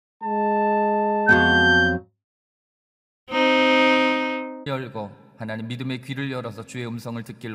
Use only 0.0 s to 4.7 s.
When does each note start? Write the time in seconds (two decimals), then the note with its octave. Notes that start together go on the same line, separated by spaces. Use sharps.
0.23 G#3 A5
1.29 F2 F#3 B3 G6
3.32 C4 D#4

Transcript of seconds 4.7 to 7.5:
열고 하나님 믿음의 귀를 열어서 주의 음성을 듣길